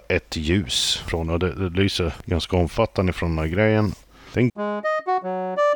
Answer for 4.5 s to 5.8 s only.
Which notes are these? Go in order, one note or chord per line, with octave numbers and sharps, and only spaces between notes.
G#3
D#5
F#4
F#3
D5